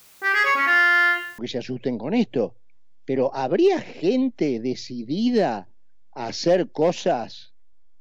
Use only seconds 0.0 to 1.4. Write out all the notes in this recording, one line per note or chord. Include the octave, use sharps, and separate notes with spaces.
G4
G#4
C#5
C#4
F4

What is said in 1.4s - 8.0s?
que se asusten con esto, pero ¿habría gente decidida a hacer cosas